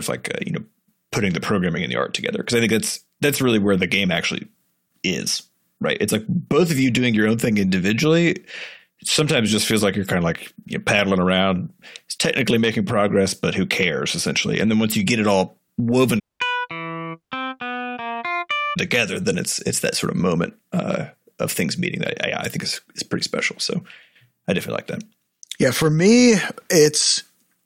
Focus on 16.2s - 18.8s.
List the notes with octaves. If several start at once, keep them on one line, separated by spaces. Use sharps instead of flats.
B4
E3
C4
B3
A#3
F4
D5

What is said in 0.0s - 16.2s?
of like uh, you know putting the programming and the art together because I think that's that's really where the game actually is. Right, it's like both of you doing your own thing individually sometimes it just feels like you're kind of like you know, paddling around. It's technically making progress, but who cares essentially? And then once you get it all woven